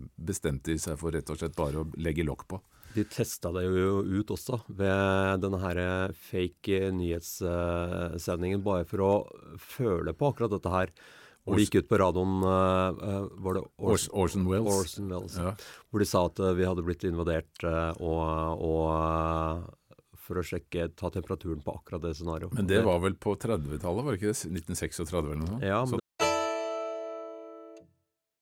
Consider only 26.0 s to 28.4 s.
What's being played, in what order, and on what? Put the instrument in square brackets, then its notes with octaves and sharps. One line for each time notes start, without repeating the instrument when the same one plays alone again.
[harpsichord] E4 A4 D5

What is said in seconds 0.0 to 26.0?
bestemte seg for rett og slett bare å legge lokk på. De testa det jo ut også ved denne her fake nyhetssendingen, bare for å føle på akkurat dette her. Hvor de gikk ut på radioen uh, Var det Ors Orson Wells? Orson Wells ja. Hvor de sa at uh, vi hadde blitt invadert og, og for å sjekke, ta temperaturen på akkurat det scenarioet. Men det var vel på 30-tallet, var det ikke det? 1936 eller noe sånt? Ja, men Så.